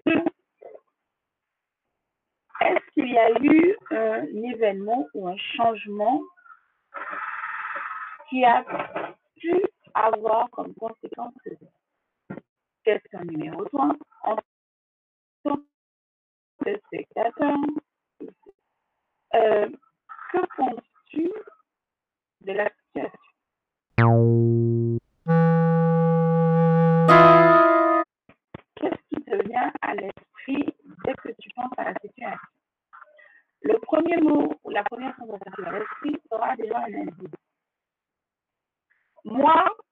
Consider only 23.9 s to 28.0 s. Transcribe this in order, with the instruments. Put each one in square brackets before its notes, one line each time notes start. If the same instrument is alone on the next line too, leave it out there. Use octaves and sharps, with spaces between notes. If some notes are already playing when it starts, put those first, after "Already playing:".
[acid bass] A#2
[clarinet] E3
[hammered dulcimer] E4 F4 D#5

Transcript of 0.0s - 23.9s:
2 est-ce qu'il y a eu un événement ou un changement qui a pu avoir comme conséquence question numéro 3 en tant que spectateur? Euh, que penses-tu de la situation?